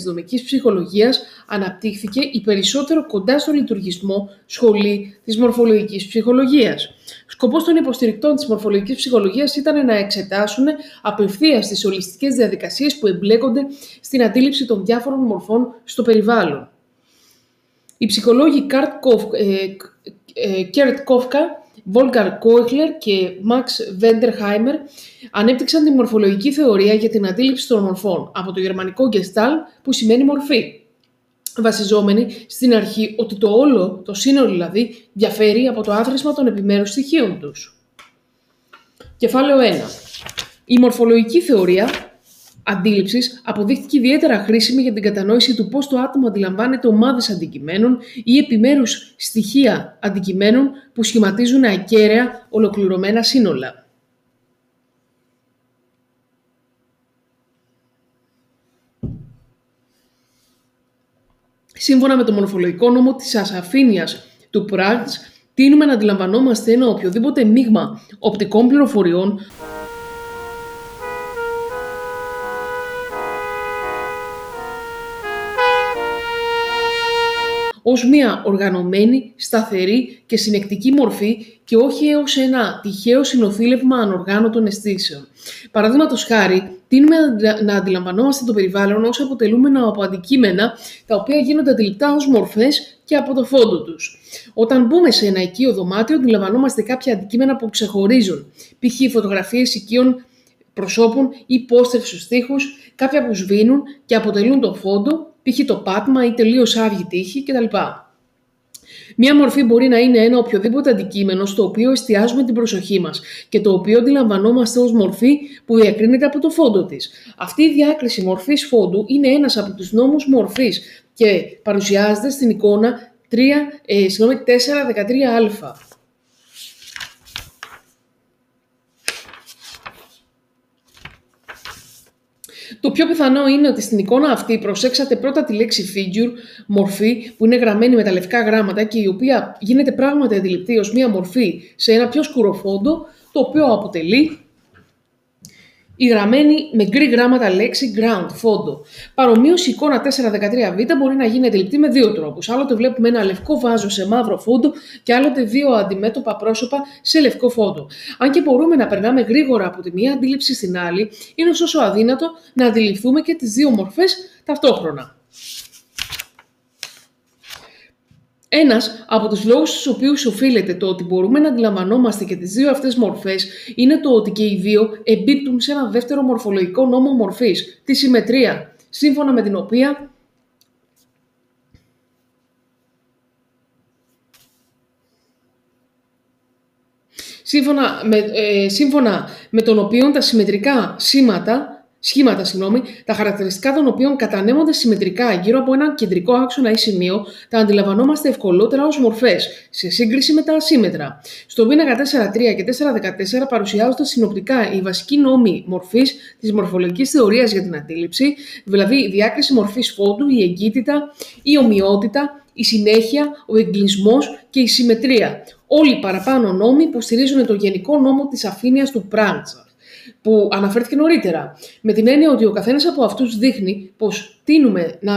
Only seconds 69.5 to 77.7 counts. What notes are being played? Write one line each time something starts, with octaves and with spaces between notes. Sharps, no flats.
G#3 D#4 F#4 A#4
A#3 F4
A#3 F4 G#4 B4
A#4
B3 F4 G#4 B4
G#3 D#4 F#4
A#3 D#4 F#4 G#4 B4
A#3 D#4 F#4
B3 F4 A#4
A#3 F4 G#4
G#4 B4
A#3 D4 F4 A#4
B3 F4
A#3 D4 F4